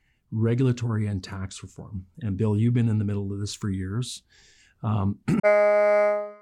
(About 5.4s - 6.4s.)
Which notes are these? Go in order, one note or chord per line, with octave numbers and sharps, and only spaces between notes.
G#3